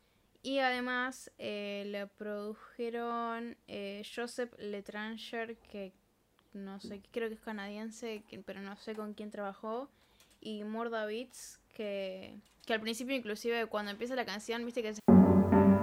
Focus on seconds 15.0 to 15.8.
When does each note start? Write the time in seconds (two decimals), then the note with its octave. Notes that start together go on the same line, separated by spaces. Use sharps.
15.08 F#2
15.23 G2
15.52 G2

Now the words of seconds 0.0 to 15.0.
Y además la produjeron Joseph Letranger, que no sé, creo que es canadiense, pero no sé con quién trabajó. Y Morda Beats, que, que al principio inclusive cuando empieza la canción, viste que se